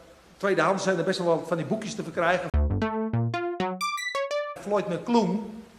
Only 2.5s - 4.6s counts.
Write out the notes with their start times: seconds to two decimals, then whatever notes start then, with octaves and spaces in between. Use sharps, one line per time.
2.54 D2
2.70 G1
2.82 A3
3.13 A#2
3.34 F4
3.60 F#3
3.81 D6
3.97 B6
4.15 C#5
4.31 D5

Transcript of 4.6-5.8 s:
Floyd McClung.